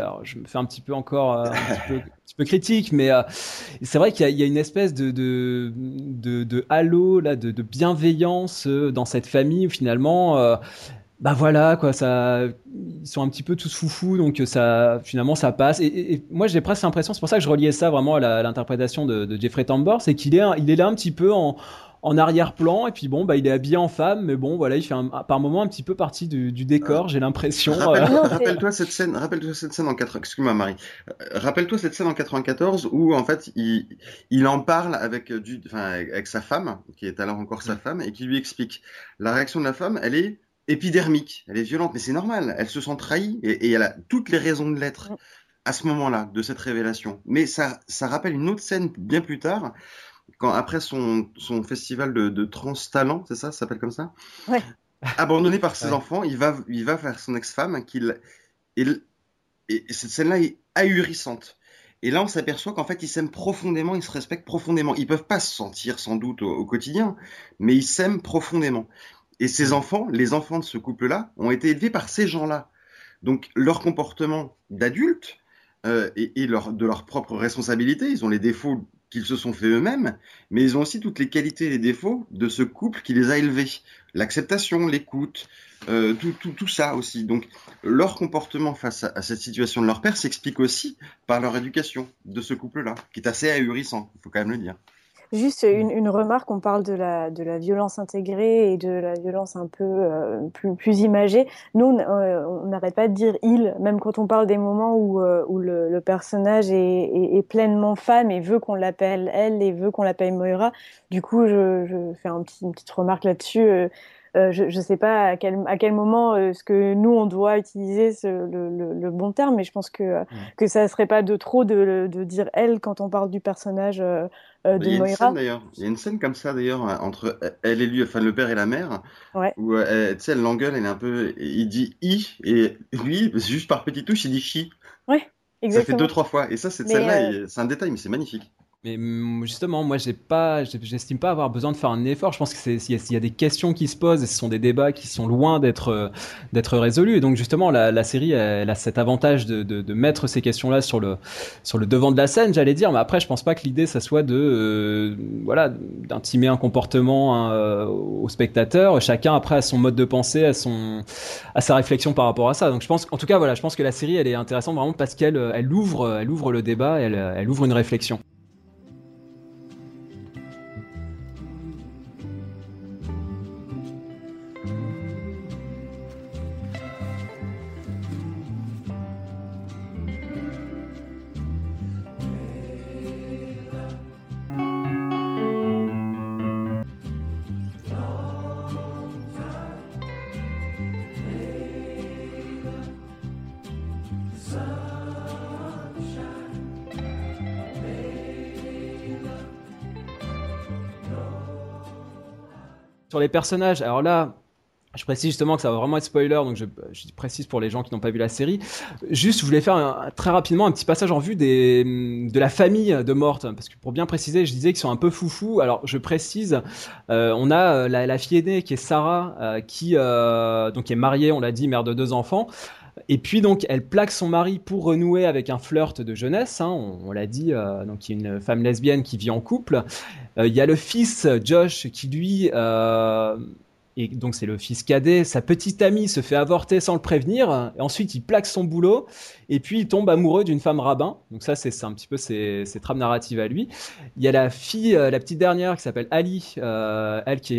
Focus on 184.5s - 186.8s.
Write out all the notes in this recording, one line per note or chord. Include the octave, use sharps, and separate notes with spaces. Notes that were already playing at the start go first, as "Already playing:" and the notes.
Already playing: C#3
F#4
C#3
F#4
A3
A2
A2
A2
A2
A2